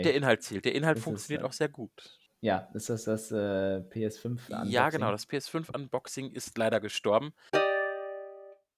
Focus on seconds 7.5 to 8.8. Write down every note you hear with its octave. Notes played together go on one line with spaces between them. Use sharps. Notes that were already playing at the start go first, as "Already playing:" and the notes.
G4 D5 D#5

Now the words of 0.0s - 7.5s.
der Inhalt zählt. Der Inhalt Das funktioniert auch sehr gut. Ja, ist das das äh, PS5 Unboxing? Ja, genau. Das PS5-Unboxing ist leider gestorben.